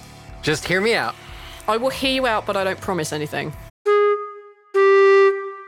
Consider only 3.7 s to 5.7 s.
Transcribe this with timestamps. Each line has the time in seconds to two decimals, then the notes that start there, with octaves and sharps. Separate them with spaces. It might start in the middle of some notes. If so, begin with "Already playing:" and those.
3.86 G#4
4.74 G4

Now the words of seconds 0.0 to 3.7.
Just hear me out. I will hear you out, but I don't promise anything.